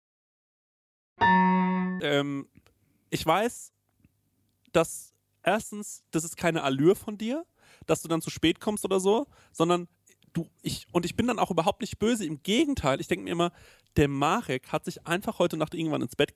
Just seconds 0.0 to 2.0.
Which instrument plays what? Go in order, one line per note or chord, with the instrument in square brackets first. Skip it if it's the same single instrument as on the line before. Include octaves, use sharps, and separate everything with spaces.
[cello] F#3 [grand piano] A#5 A6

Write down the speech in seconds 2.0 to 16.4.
ähm, ich weiß, dass erstens, das ist keine Allure von dir, dass du dann zu spät kommst oder so, sondern du, ich, und ich bin dann auch überhaupt nicht böse. Im Gegenteil, ich denke mir immer, der Marek hat sich einfach heute Nacht irgendwann ins Bett